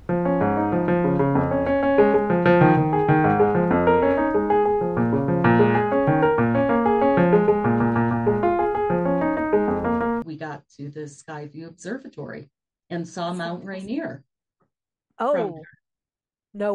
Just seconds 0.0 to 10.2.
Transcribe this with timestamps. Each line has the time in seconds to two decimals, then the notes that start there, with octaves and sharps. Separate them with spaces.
0.09 F3
0.25 C#4
0.41 G#2
0.57 D#4
0.72 F3
0.88 F3
1.04 C#3
1.19 C#3
1.35 F2
1.51 C#4
1.66 C#4
1.83 C#4
1.98 G#3
2.14 G#3
2.30 F3
2.46 F3
2.61 D#3
2.77 D#3
2.93 G#4
3.08 D#3
3.24 G#2
3.40 G#3
3.55 F3
3.71 F2
3.87 A#4
4.02 C#4
4.18 D#4
4.34 G#3
4.50 G#4
4.65 G#4
4.81 F3
4.97 A#2
5.13 C#3
5.28 F3
5.44 A#2
5.59 G#3
5.75 G#4
5.92 C#4
6.07 D#3
6.22 A#4
6.38 A#2
6.55 C#4
6.69 A#3
6.85 G#4
7.01 C#4
7.17 F3
7.33 G#3
7.48 G#3
7.64 A#2
7.80 A#2
7.96 A#2
8.11 A#2
8.26 G#3
8.43 F4
8.59 G#4
8.75 G#4
8.90 F3
9.05 C#4
9.21 D#4
9.37 D#4
9.53 G#3
9.68 F2
9.84 A#3
10.00 A#3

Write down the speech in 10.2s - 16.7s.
we got to the Skyview Observatory and saw Mount. Rainier Oh, no